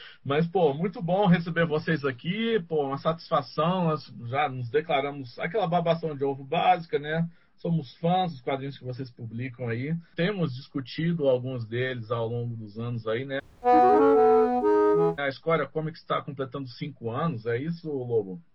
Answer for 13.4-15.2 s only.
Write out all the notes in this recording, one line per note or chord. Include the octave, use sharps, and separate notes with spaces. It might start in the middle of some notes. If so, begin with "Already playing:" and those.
B3
D#4
F#4
G#4
D#4
C#4 A4
B3
D#4 G#4
E3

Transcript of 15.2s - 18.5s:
A Escória Comics está completando cinco anos, é isso, Lobo?